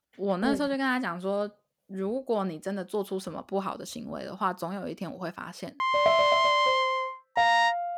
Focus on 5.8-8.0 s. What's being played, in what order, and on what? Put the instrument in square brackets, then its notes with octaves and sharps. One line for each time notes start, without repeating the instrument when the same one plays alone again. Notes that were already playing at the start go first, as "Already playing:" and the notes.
Already playing: [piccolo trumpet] C6
[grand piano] D5
E5
D5
E5
D5
C5
[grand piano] F5 [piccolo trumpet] A#5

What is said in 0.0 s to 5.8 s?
我那时候就跟他讲说，如果你真的做出什么不好的行为的话，总有一天我会发现。